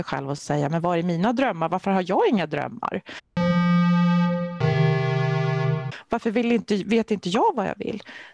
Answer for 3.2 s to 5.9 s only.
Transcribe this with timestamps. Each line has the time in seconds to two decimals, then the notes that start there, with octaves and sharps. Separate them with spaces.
3.37 F3
4.60 C3 D#3